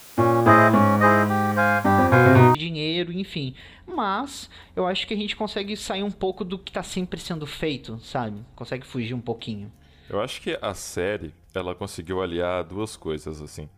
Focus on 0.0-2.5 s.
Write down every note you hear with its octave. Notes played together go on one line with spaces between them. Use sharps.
A#2 C#4
A2 E4 G#4 C5 D#5
G#2 C#4
E4 G#4 C5 D#5
G4
C5 F5 G#5
G2 G4
F2
B2 C5 F5 G#5
C3
B2 D#4